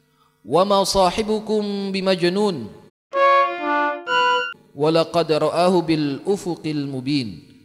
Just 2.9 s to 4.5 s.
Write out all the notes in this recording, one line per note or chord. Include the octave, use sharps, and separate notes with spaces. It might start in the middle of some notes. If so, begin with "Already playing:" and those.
F4 C#5
D4
B4 F6 F#6